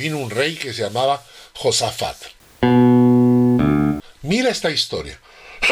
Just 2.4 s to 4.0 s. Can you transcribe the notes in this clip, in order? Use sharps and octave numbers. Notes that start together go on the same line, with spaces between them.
B2
D2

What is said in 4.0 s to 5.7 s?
Mira esta historia.